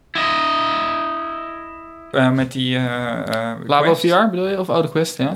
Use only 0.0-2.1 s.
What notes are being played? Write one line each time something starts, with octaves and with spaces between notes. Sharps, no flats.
E4 D#5